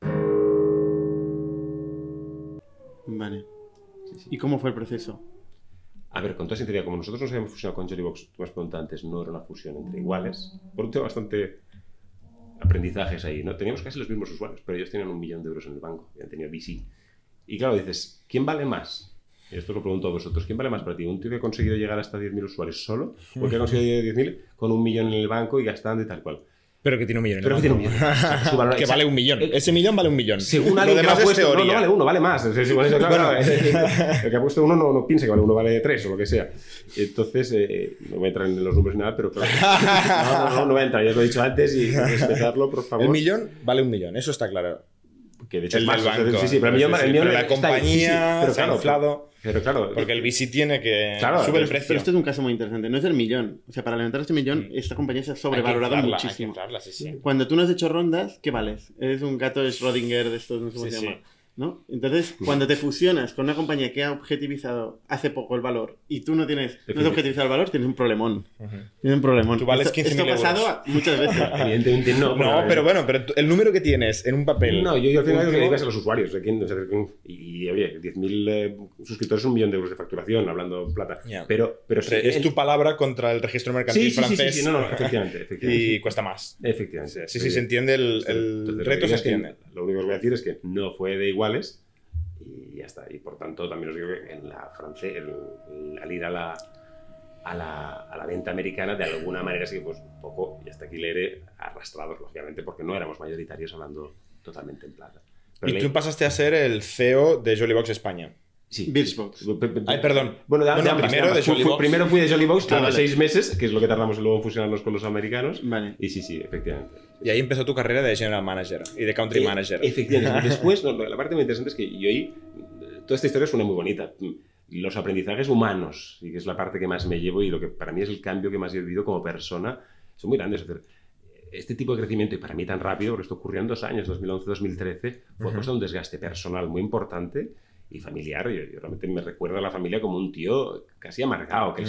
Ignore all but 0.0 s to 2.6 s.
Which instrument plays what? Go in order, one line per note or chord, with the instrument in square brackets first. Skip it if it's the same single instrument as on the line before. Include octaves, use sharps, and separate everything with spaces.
[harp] D#2 C#3 G#3 A#3 C4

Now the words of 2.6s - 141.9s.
vale. Sí, sí. ¿Y cómo fue el proceso? A ver, con toda sinceridad, como nosotros nos habíamos fusionado con Jellybox, tú me has preguntado antes, no era una fusión entre iguales. Por un tema bastante aprendizajes ahí, ¿no? Teníamos casi los mismos usuarios, pero ellos tenían un millón de euros en el banco, habían tenido VC. Y claro, dices, ¿quién vale más? Y esto os lo pregunto a vosotros, ¿quién vale más para ti? ¿Un tío que ha conseguido llegar hasta 10.000 usuarios solo? ¿O que ha conseguido 10.000 con un millón en el banco y gastando y tal cual? Pero que tiene un millón. Pero que tiene un millón. Su valor- que vale un millón. Eh, Ese millón vale un millón. según alguien que ha puesto, no, no vale uno, vale más. Entonces, igual eso, claro, el que ha puesto uno no, no piensa que vale uno, vale tres o lo que sea. Entonces, eh, no voy a entrar en los números ni nada, pero claro. No, no, no, no voy a entrar, ya os lo he dicho antes y respetarlo, por favor. El millón vale un millón, eso está claro. Que de hecho El es más, del banco. Sí, sí, pero el millón, Sí, el pero la compañía pero se ha claro, inflado. Pero claro, Porque el VC tiene que Claro, sube el precio. Pero esto es un caso muy interesante. No es el millón. O sea, para levantar este millón, esta compañía se ha Hay que sobrevalorado inflarla, hay que muchísimo. inflarla, sí, sí. Cuando tú no has hecho rondas, ¿qué vales? Eres un gato de Schrödinger de estos, no sé cómo se llama. ¿No? Entonces, cuando te fusionas con una compañía que ha objetivizado hace poco el valor y tú no tienes, no has objetivizado el valor, tienes un problemón. Tienes un problemón. Tú vales Esto- 15.000 Esto ha pasado euros. muchas veces. evidentemente no. No, pero bueno, pero tú- el número que tienes en un papel. No, yo, yo al final lo que es a los usuarios. de quién- o sea, de quién- y, oye, 10.000 eh, suscriptores es un millón de euros de facturación, hablando en plata. Pero, pero es el- tu palabra contra el registro mercantil sí, sí, sí, sí, francés. sí, no, no, efectivamente. efectivamente y cuesta más. Efectivamente. Sí, sí, se entiende el, el Entonces, lo reto, se que entiende. Lo único que os voy a decir es que no fue de y ya está. Y por tanto, también os digo que en la francés, al ir a la, a la, a la venta americana, de alguna manera sí que pues un poco, y hasta aquí leeré, arrastrados, lógicamente, porque no éramos mayoritarios hablando totalmente en plata. Pero Y tú pasaste a ser el CEO de Jollybox España. Sí. Birchbox. Ay, perdón. Bueno, de, No, de no, ambas, primero de ambas. de Fui- primero fui de Jolly Box durante vale. seis meses, que es lo que tardamos luego en fusionarnos con los americanos. Vale. Y sí, sí, efectivamente. Y ahí empezó tu carrera de General Manager y de Country Eh, Manager. Efectivamente. Después, no, la parte muy interesante es que yo ahí, toda esta historia suena muy bonita. Los aprendizajes humanos, y que es la parte que más me llevo y lo que para mí es el cambio que más he vivido como persona, son muy grandes. Es decir, este tipo de crecimiento, y para mí tan rápido, porque esto ocurrió en dos años, 2011-2013, fue cosa de un desgaste personal muy importante y familiar. Yo, yo realmente me recuerdo a la familia como un tío casi amargado, que el